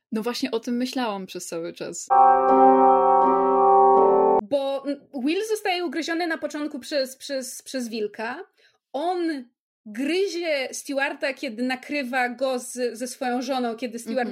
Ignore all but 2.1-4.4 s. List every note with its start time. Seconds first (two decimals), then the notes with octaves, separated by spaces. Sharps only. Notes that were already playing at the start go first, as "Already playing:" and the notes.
Already playing: F#3 C4 G4
2.48 F#3 C4 G4
3.22 F#3 C4 G4
3.94 D3 F#3 A3